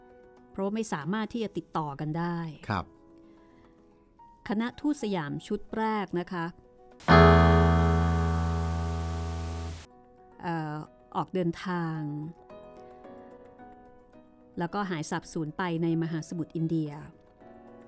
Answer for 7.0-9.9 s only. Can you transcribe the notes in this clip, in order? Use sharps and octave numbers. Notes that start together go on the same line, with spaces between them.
E2 A3 G#4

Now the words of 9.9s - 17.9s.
เอ่อออกเดินทางแล้วก็หายสับสูญไปในมหาสมุทรอินเดีย